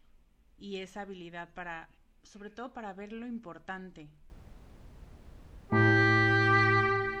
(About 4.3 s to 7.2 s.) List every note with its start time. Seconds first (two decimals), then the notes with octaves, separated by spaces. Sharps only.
5.72 A2 G4